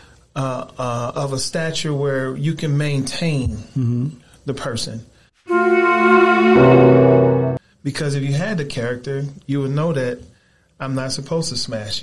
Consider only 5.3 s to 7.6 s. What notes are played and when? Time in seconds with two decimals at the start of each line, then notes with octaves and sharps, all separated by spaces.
5.48 A3 F4 F#4
6.55 F#2 C3 E3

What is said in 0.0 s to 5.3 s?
uh, uh, of a stature where you can maintain Mm-hmm. the person.